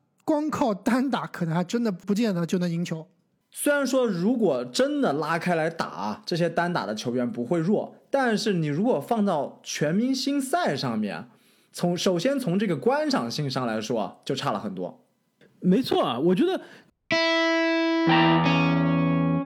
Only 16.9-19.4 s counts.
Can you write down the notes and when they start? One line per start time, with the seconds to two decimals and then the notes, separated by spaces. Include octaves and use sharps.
17.12 E4
18.07 E2 G5 A#5
18.46 C#4